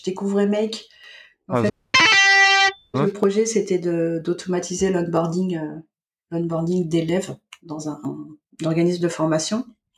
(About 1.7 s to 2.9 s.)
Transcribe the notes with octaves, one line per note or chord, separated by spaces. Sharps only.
C5
E4
A4
G4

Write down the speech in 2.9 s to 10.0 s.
le projet c'était d'automatiser l'onboarding, euh, l'onboarding d'élèves dans un, un organisme de formation.